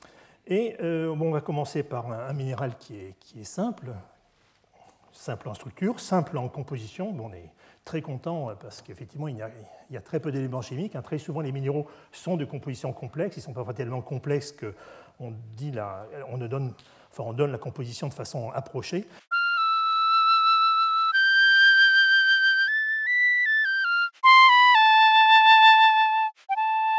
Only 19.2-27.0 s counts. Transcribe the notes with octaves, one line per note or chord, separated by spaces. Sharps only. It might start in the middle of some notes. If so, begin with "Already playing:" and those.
F6
E6
G6
A6
B6
A6
G6
F6
C6
B5
A5
G5
A5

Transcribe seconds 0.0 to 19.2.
Et euh, bon, on va commencer par un, minéral qui est, qui est simple, simple en structure, simple en composition. on est très content euh, parce qu'effectivement, il, y a très peu d'éléments chimiques. Hein. Très souvent, les minéraux sont de composition complexe. Ils sont parfois tellement complexes qu'on on donne, enfin, on donne la composition de façon approchée.